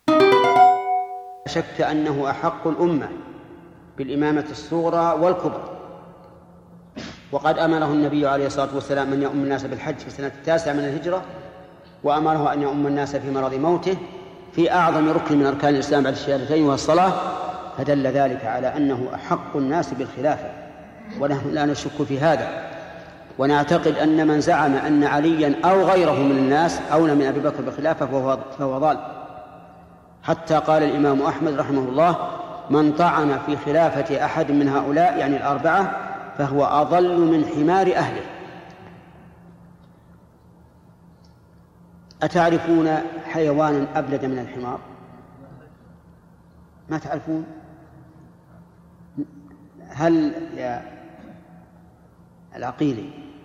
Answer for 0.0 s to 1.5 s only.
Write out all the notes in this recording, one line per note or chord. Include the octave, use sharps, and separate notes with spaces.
D#4
G4
B4
F5
F#5